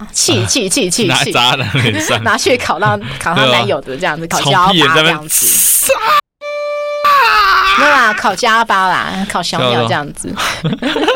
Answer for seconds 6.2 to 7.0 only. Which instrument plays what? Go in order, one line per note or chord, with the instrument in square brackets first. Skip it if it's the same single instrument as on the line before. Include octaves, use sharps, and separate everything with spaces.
[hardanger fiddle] D5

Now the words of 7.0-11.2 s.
没有啦，烤加巴啦，烤小鸟这样子。